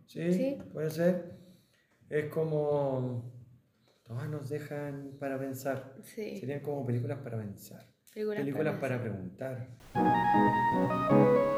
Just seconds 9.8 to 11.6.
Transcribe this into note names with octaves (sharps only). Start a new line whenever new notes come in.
B2 F#3 A#3 D#4 G#5
G#5
A#5
G#5
B2 G#3 D#4 A#5
A#5
B2 F#3 C#4
D#5
C#3 G#3 B3 D#4 C#5
B4
C#5